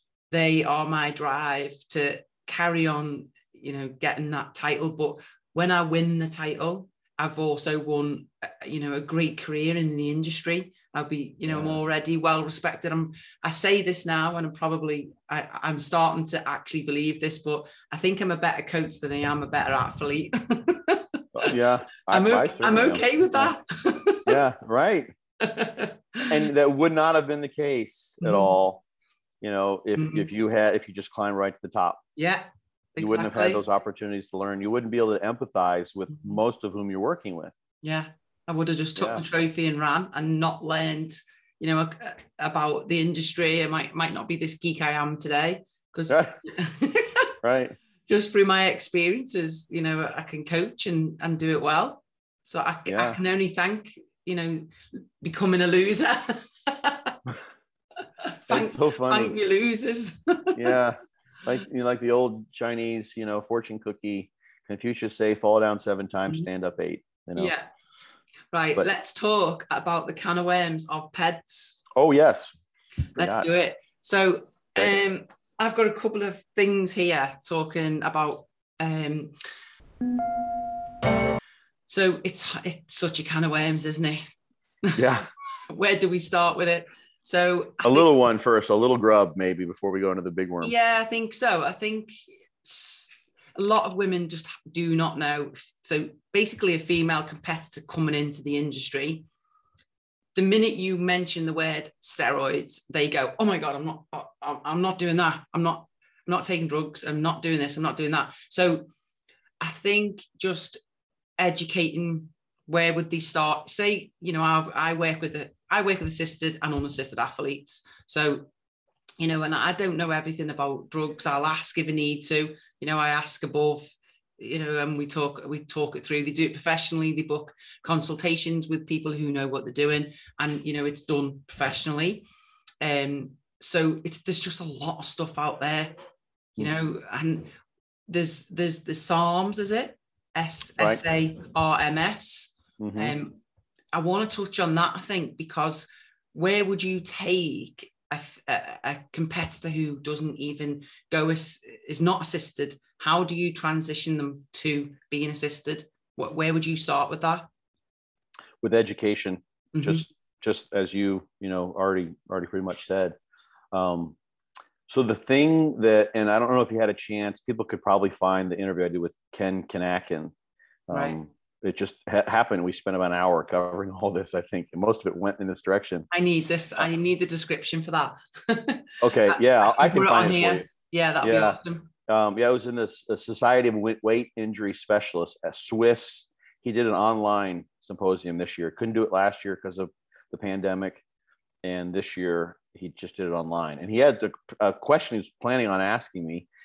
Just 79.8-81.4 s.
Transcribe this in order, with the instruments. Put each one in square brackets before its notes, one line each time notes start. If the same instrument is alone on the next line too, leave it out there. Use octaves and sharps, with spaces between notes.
[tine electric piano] B3
F5
[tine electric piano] D2 C#7 [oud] C3 G3 A3